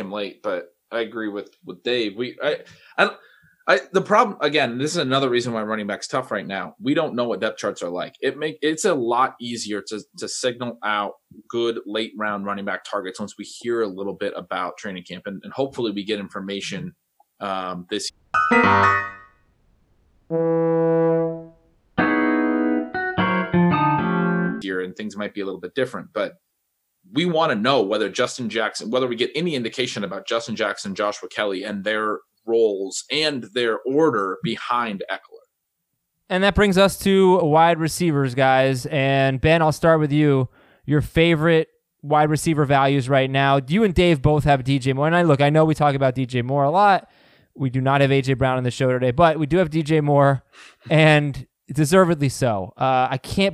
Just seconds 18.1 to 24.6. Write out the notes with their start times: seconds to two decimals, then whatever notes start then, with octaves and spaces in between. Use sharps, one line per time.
18.34 D#6 E6 F#6
18.51 A#3 B3 A#4 B6 D#7
18.63 G2 D4 A#5
18.83 C#6 D#6 F#6 A6 A#6
20.32 E3
21.99 B3 D#4 E4 G#4 C#5
22.94 F#4
23.18 F#3 E4 A#4 C5 C#5
23.54 F3
23.71 D3 D#4 A5 D#6
23.98 F3 A3 C#4 G4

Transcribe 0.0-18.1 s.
him late, but I agree with with Dave. We I I, I the problem again. This is another reason why running back's tough right now. We don't know what depth charts are like. It make it's a lot easier to to signal out good late round running back targets once we hear a little bit about training camp, and, and hopefully we get information um, this